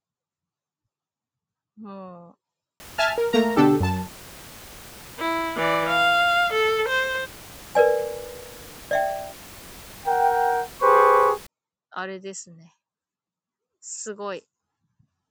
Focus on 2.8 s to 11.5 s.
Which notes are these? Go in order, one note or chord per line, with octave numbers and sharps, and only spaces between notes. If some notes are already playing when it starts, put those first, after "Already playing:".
E5 G#5 A5 F6
A#4
A3 A#3 A#4 A#5
B2 D3 D4 G4 A4
F#2 A5
E4
E3 D5
F5
A4
C5
A#4 B4 D5 G#5
D5 E5 G5
A#4 F#5 G5
G4 G#4 B4 C5 C#6